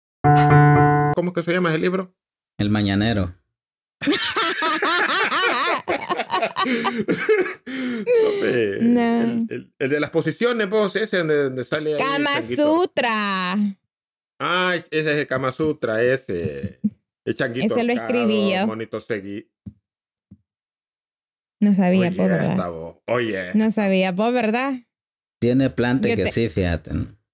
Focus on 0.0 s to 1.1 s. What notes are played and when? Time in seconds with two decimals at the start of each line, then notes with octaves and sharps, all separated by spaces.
0.24 D3
0.50 D3
0.76 D3